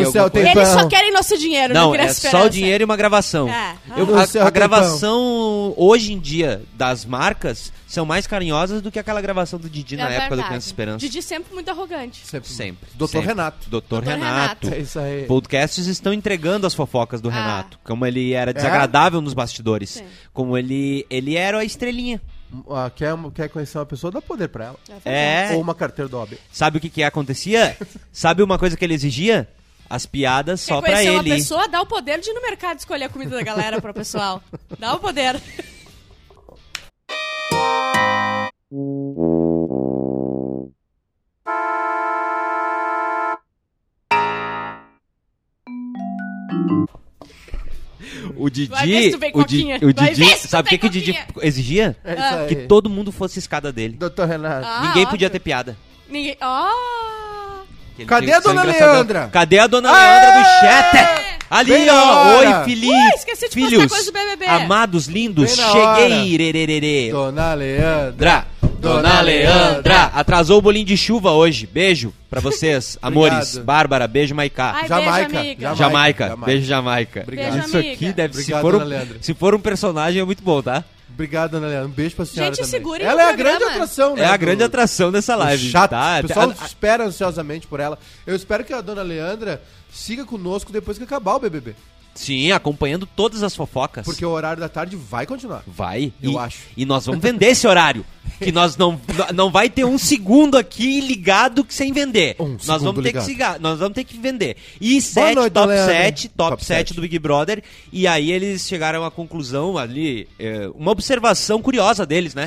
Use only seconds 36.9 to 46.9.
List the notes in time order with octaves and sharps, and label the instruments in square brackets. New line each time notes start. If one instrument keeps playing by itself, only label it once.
[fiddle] D#5 D6
[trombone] C4 [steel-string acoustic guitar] A#4
[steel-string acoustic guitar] G#2 [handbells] B5 A#6 B6
[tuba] C#3
E2
C2
[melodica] E4 F4 A4
[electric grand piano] A1 G#4 A#5 D7 E7
[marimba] B3
G3 F5
F#6
F3 G3 C#4 D4 E4 F4
G#2 D#3 D4 D#4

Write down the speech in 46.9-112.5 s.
O Didi, o, Di- coquinha. o Didi, sabe o que, que o Didi exigia? É isso Ah. aí. Que todo mundo fosse escada dele. Doutor Renato. Ah, Ninguém óbvio. podia ter piada. Ninguém. Ele Cadê a dona engraçadão. Leandra? Cadê a dona Aê! Leandra do chat? Ali, ó. Oi, Felipe. Ui, esqueci de postar Filhos, coisa do BBB. amados lindos, Bem na cheguei. Dona Leandra. Dra, Dona Leandra. Atrasou o bolinho de chuva hoje. Beijo pra vocês, amores. Bárbara, beijo, Maiká. Ai, Jamaica. beijo, amiga. Jamaica. Jamaica, Jamaica. beijo Jamaica. Obrigado. Beijo, Isso aqui deve Obrigado, se for, dona um, Leandra. se for um personagem é muito bom, tá? Obrigado, Dona Leandra. Um beijo pra senhora Gente, também. segurem Ela é a grande programa. atração, né? É a grande atração dessa live. Chato. Tá? O pessoal A- a- espera ansiosamente por ela. Eu espero que a Dona Leandra siga conosco depois que acabar o BBB. Sim, acompanhando todas as fofocas. Porque o horário da tarde vai continuar. Vai. Eu e, acho. E nós vamos vender esse horário. Que nós não, não vai ter um segundo aqui ligado sem vender. Um nós vamos ter ligado. que siga- nós vamos ter que vender. E 7, noite, top Leandro. 7, top, Top 7 sete. do Big Brother. E aí eles chegaram à conclusão ali, é, uma observação curiosa deles, né?